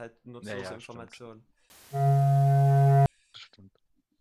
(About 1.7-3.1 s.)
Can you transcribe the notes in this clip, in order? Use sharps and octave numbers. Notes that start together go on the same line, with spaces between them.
C#3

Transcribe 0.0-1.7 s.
halt nutzlose Ja, ja, stimmt. Information.